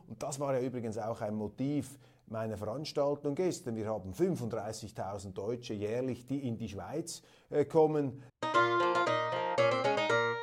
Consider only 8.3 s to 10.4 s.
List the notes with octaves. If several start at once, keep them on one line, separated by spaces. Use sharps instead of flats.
D#4
A#2 F4
F3 A#3
F4
A#2 D#4
F3 A#3
A#2 C#4
C4
G#3 C#4
D#4
A#2 A#4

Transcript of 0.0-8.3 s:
Und das war ja übrigens auch ein Motiv meiner Veranstaltung gestern. Wir haben 35.000 Deutsche jährlich, die in die Schweiz äh, kommen.